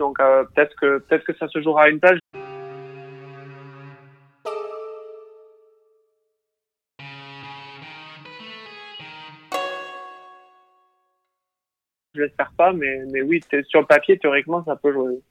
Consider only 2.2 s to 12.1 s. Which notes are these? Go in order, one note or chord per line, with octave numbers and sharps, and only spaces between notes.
C#3 G4
G#4 A4 D#5 D6 E6
C#3
C#3
D#3
B4
A3
G#4
D#3
F#4 C#5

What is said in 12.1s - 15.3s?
Je l'espère pas, mais mais oui, sur le papier, théoriquement, ça peut jouer.